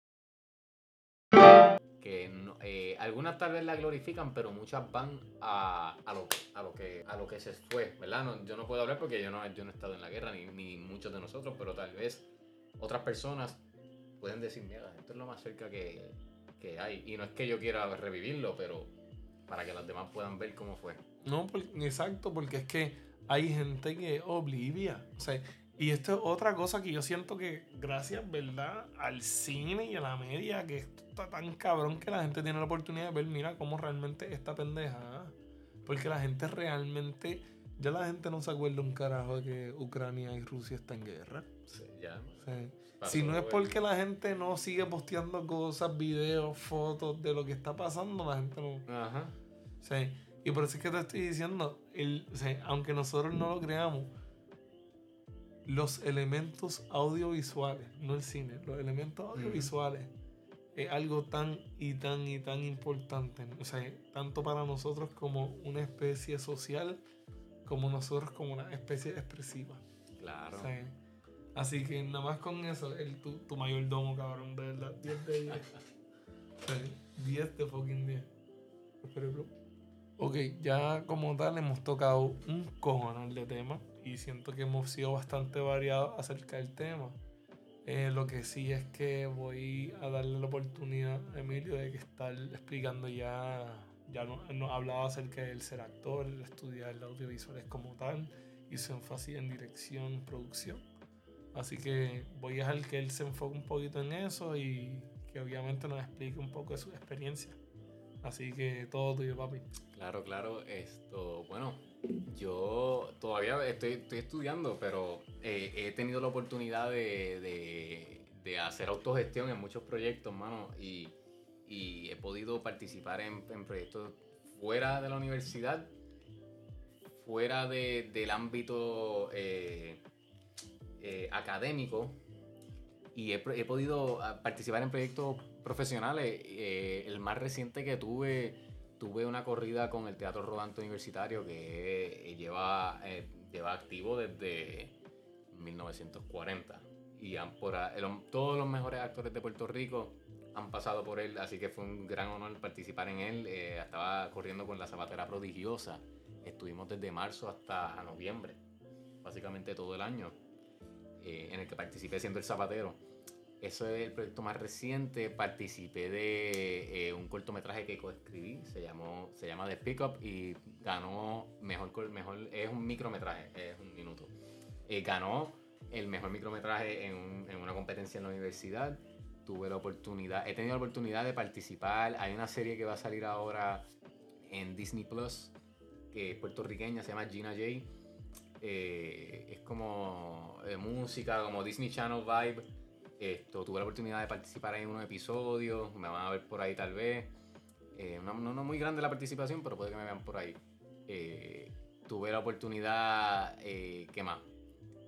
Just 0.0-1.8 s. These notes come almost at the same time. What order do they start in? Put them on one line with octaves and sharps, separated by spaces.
A3 G4 G3 F3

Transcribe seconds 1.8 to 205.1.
Que eh, algunas tal vez la glorifican, pero muchas van a, a, lo, a, lo, que, a lo que se fue, ¿verdad? No, yo no puedo hablar porque yo no, yo no he estado en la guerra, ni, ni muchos de nosotros, pero tal vez otras personas pueden decir, mira, esto es lo más cerca que, hay. Y no es que yo quiera revivirlo, pero para que los demás puedan ver cómo fue. No, exacto, porque es que hay gente que oblivia. O sea, y esto es otra cosa que yo siento que gracias, ¿verdad? Al cine y a la media, que esto está tan cabrón que la gente tiene la oportunidad de ver, mira, cómo realmente esta pendeja. Porque la gente realmente, ya la gente no se acuerda un carajo de que Ucrania y Rusia están en guerra. Sí, ya. Sí si no es porque la gente no sigue posteando cosas, videos, fotos de lo que está pasando, la gente no. Ajá. Sí. Y por eso es que te estoy diciendo, el, aunque nosotros no lo creamos, los elementos audiovisuales, no el cine, los elementos audiovisuales es algo tan y tan y tan importante. O sea, tanto para nosotros como una especie social, como nosotros como una especie expresiva. Claro. Así que nada más con eso, el, tu, tu mayordomo, cabrón, de verdad. 10 de 10. 10 de fucking 10. Ok, ya como tal hemos tocado un cojonal de temas y siento que hemos sido bastante variados acerca del tema. Eh, lo que sí es que voy a darle la oportunidad a Emilio de que estar explicando ya, ya nos no hablado acerca del ser actor, el estudiar el audiovisuales como tal, hizo énfasis en dirección, producción. Así que voy a dejar que él se enfoque un poquito en eso y que obviamente nos explique un poco de su experiencia. Así que todo tuyo, papi. Claro, claro. Esto, bueno, yo todavía estoy, estoy estudiando, pero eh, he tenido la oportunidad de, de, hacer autogestión en muchos proyectos, mano, y, y he podido participar en, proyectos fuera de la universidad, fuera de, del ámbito eh, eh, académico y he, podido ah, participar en proyectos profesionales. Eh, el más reciente que tuve, tuve una corrida con el Teatro Rodante Universitario que lleva, lleva activo desde 1940. Y por, todos los mejores actores de Puerto Rico han pasado por él, así que fue un gran honor participar en él. estaba corriendo con la Zapatera Prodigiosa. Estuvimos desde marzo hasta noviembre, básicamente todo el año. Eh, en el que participé siendo el zapatero. Eso es el proyecto más reciente. Participé de eh, un cortometraje que coescribí, se, llamó, se llama The Pickup y ganó mejor, mejor, es un micrometraje, es un minuto. Eh, ganó el mejor micrometraje en, en, una competencia en la universidad. Tuve la oportunidad, he tenido la oportunidad de participar. Hay una serie que va a salir ahora en Disney Plus, que es puertorriqueña, se llama Gina J eh, es como de música, como Disney Channel vibe. Esto, tuve la oportunidad de participar en unos episodios, me van a ver por ahí tal vez. Eh, no, no, muy grande la participación, pero puede que me vean por ahí. Eh, tuve la oportunidad, ¿qué más?